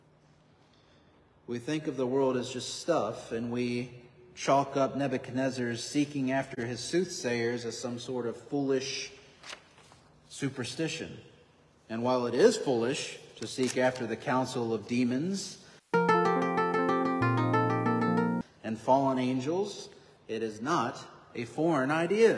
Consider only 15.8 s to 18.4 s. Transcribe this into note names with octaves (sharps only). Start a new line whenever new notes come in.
F3 A#4
A4
F4
G4
C4
G4
C4 A4
C4 A4
G4
C4 G4
A#2 F4
D#4
F3
A4
A#2
G4
A#3 A4
A4
F3
A#4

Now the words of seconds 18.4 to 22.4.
and fallen angels, it is not a foreign idea.